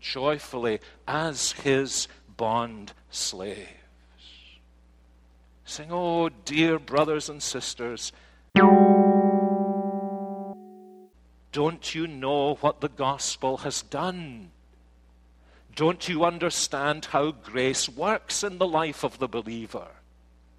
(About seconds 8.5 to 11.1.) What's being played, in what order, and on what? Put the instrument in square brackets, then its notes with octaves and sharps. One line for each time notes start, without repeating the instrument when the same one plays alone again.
[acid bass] G3 [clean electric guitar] G#3 F#4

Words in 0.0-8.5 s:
joyfully as His bond slaves. Saying, Oh, dear brothers and sisters,